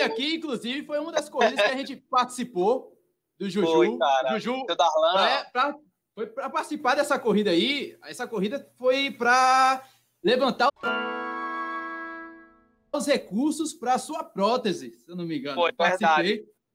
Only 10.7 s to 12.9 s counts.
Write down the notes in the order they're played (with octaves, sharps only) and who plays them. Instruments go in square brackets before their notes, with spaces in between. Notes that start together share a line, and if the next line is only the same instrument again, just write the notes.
[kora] A3 B3 D5 [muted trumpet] E4 [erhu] C#6 [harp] F6